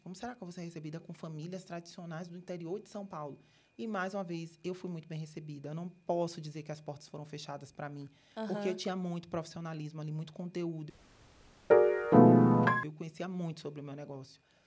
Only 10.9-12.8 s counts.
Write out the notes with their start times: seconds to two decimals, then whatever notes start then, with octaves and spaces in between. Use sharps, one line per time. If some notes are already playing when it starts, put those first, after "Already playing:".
11.70 F#4 G#4 A#4 D5
12.12 B2 D#3 F3 G#3 A3 B3
12.67 C6 G#6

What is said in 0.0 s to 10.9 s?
como será que eu vou ser recebida com famílias tradicionais do interior de São Paulo? E, mais uma vez, eu fui muito bem recebida. Eu não posso dizer que as portas foram fechadas para mim, uhum. porque eu tinha muito profissionalismo ali, muito conteúdo,